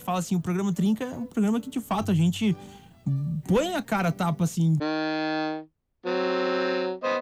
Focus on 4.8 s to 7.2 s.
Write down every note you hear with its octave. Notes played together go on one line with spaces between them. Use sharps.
D#3
F#3 C4
B3 C5 D#5